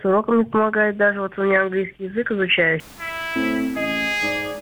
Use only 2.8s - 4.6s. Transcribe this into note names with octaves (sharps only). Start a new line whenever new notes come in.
E4
A2 C4
A1 G#4 D#5
G#2 D5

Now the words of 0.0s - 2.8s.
уроками помогает, даже вот у меня английский язык изучаю